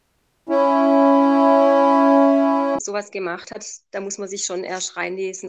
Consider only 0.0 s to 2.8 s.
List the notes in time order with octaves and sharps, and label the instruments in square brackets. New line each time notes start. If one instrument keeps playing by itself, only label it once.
[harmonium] C#4 E4